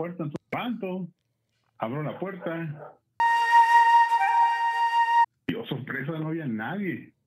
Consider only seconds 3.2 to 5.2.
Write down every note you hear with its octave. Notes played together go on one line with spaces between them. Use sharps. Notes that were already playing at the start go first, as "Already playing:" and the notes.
Already playing: A#5
A#5
G5
A#5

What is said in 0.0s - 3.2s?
puerta. Entonces, ¿cuánto? Abro la puerta